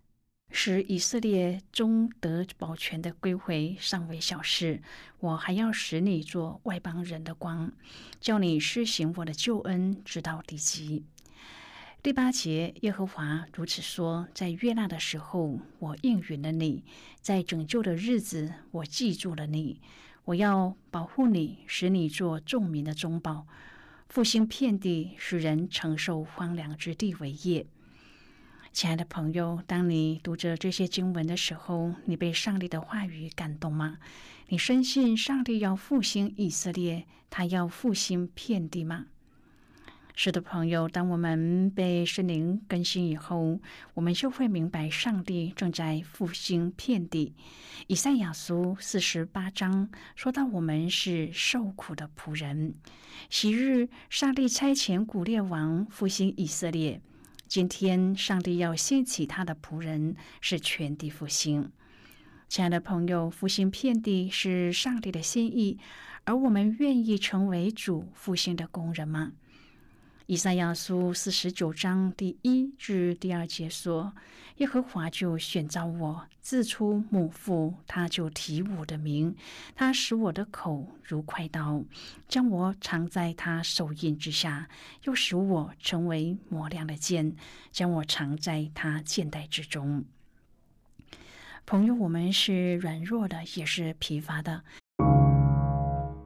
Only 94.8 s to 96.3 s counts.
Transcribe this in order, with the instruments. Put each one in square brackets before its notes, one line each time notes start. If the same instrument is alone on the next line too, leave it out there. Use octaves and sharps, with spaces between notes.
[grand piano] C#2 D#3 C#6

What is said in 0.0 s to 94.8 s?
使以色列中得保全的归回尚为小事，我还要使你做外邦人的光，叫你施行我的救恩，直到地极。第八节，耶和华如此说：在悦纳的时候，我应允了你；在拯救的日子，我记住了你。我要保护你，使你做众民的中保，复兴遍地，使人承受荒凉之地为业。亲爱的朋友，当你读着这些经文的时候，你被上帝的话语感动吗？你深信上帝要复兴以色列，他要复兴遍地吗？是的，朋友，当我们被圣灵更新以后，我们就会明白上帝正在复兴遍地。以赛亚书四十八章说到，我们是受苦的仆人。昔日上帝差遣古列王复兴以色列。今天，上帝要兴起他的仆人，是全地复兴。亲爱的朋友，复兴遍地是上帝的心意，而我们愿意成为主复兴的工人吗？以赛亚书四十九章第一至第二节说：“耶和华就选召我，自出母腹，他就提我的名，他使我的口如快刀，将我藏在他手印之下，又使我成为磨亮的剑，将我藏在他剑带之中。”朋友，我们是软弱的，也是疲乏的。